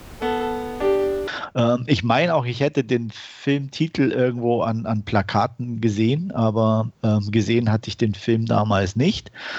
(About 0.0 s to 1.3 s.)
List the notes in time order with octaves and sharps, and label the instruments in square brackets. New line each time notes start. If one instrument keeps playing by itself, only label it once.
[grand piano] B3 [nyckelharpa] A4
[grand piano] D4 [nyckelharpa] G4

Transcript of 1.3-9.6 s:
Ähm, ich meine auch, ich hätte den Filmtitel irgendwo an, an Plakaten gesehen, aber ähm, gesehen hatte ich den Film damals nicht.